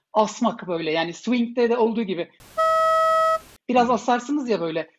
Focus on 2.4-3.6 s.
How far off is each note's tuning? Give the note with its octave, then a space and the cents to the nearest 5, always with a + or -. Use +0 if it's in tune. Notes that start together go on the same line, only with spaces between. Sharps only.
E5 -40